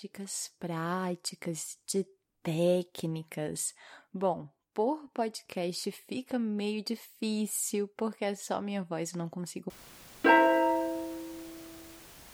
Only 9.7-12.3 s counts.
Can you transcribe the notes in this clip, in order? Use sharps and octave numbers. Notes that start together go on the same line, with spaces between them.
E4 C5 E5 A#5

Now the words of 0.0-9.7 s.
dicas práticas, de técnicas, bom, por podcast fica meio difícil porque é só minha voz, eu não consigo